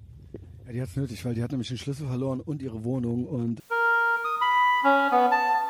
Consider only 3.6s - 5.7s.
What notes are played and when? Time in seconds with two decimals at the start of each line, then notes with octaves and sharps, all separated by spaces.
3.71 A#4
4.24 D#6
4.41 B5
4.84 C#4
5.12 B3
5.32 A5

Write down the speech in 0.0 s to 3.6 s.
Ja, die hat's nötig, weil die hat nämlich den Schlüssel verloren und ihre Wohnung und